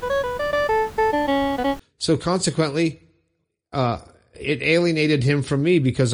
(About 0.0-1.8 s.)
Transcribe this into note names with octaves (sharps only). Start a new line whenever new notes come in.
B4
C#5
B4
D5
D5
A4
A4
D4
C#4
B3
C#4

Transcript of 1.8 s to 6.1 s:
So consequently, uh, it alienated him from me because